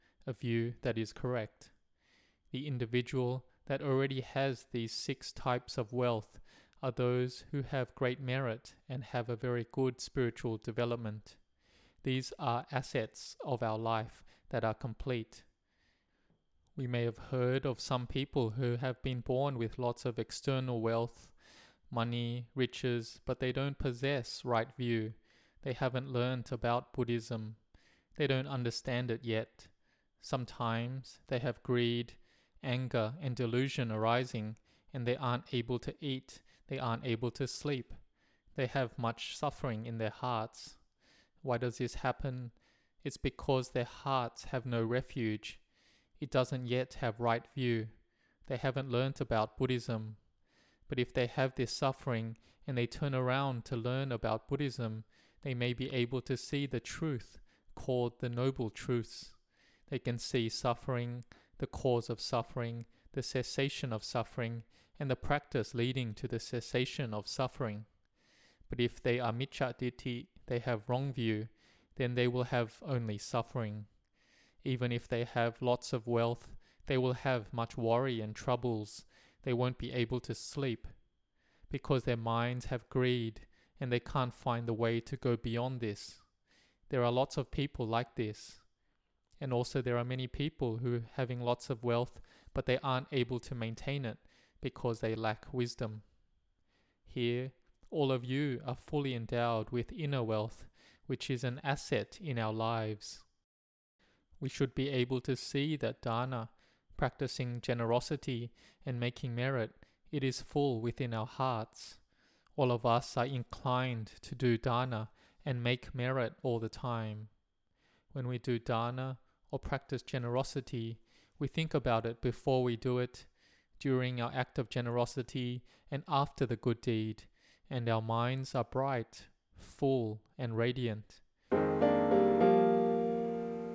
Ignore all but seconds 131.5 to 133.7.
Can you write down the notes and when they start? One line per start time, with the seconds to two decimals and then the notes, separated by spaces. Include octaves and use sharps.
131.52 F2 D#3 G#3 C4
131.81 A#3 D4
132.11 G3 A#3
132.40 F3 G3 A#3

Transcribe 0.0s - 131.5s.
a view that is correct. The individual that already has these six types of wealth are those who have great merit and have a very good spiritual development. These are assets of our life that are complete. We may have heard of some people who have been born with lots of external wealth, money, riches, but they don't possess right view. They haven't learnt about Buddhism. They don't understand it yet. Sometimes they have greed, anger, and delusion arising, and they aren't able to eat, they aren't able to sleep. They have much suffering in their hearts. Why does this happen? It's because their hearts have no refuge it doesn't yet have right view. They haven't learnt about Buddhism. But if they have this suffering and they turn around to learn about Buddhism, they may be able to see the truth called the Noble Truths. They can see suffering, the cause of suffering, the cessation of suffering, and the practice leading to the cessation of suffering. But if they are miccha they have wrong view, then they will have only suffering. Even if they have lots of wealth, they will have much worry and troubles. They won't be able to sleep because their minds have greed and they can't find the way to go beyond this. There are lots of people like this. And also, there are many people who having lots of wealth, but they aren't able to maintain it because they lack wisdom. Here, all of you are fully endowed with inner wealth, which is an asset in our lives. We should be able to see that dana, practicing generosity and making merit, it is full within our hearts. All of us are inclined to do dana and make merit all the time. When we do dana or practice generosity, we think about it before we do it, during our act of generosity, and after the good deed, and our minds are bright, full, and radiant.